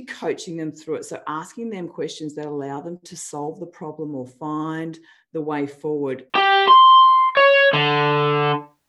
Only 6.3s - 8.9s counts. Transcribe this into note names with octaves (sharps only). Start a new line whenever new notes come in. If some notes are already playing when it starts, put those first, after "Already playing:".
G4
C6
C#5
D3